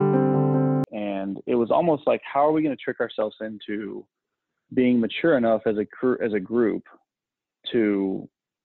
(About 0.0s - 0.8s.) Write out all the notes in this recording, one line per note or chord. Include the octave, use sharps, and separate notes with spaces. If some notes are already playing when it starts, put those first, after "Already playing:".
Already playing: D3 G3
C4
D3
C4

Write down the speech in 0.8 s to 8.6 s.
And it was almost like, how are we going to trick ourselves into being mature enough as a as a group to